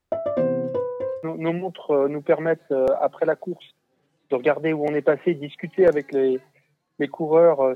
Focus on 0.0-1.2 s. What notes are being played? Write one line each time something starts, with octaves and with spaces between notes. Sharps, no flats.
E5
D5
C3 E3 B3 C5
B4
C5